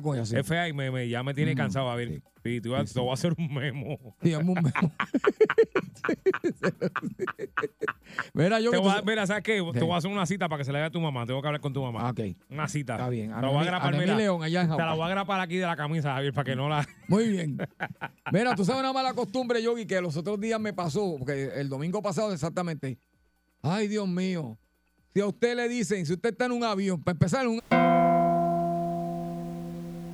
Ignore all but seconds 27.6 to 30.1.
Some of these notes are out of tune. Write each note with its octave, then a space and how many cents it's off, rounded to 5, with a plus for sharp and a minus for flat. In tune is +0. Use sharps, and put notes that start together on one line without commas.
F3 -35 B3 +0 C5 +0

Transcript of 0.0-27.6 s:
con ella, sí. Es fea y me, me- ya me tiene cansado. A ver, sí, te, voy a, te voy a hacer un memo. Sí, un memo. Mira, yo Te que voy a- tú- mira, ¿sabes qué? Sí. Te voy a hacer una cita para que se le vea a tu mamá. Tengo que hablar con tu mamá. Ah, ok. Una cita. Está bien. Te la voy a grapar, mira. León, allá en Te la voy a grapar aquí de la camisa, Javier, para que no la... Muy bien. Mira, tú sabes una mala costumbre, Yogi, que los otros días me pasó, porque el domingo pasado exactamente. Ay, Dios mío. Si a usted le dicen, si usted está en un avión, para empezar en un